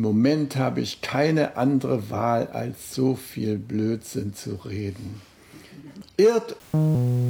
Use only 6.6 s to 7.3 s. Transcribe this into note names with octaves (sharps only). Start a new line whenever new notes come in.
D#3
B2